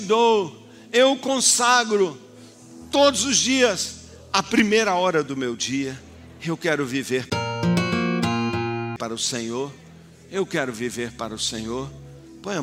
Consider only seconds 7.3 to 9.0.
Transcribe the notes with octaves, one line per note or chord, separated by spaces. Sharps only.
A#2 A#4
F3
F#4
A#3
A#2 F4
A#2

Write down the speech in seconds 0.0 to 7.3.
dou, eu consagro todos os dias, a primeira hora do meu dia, eu quero viver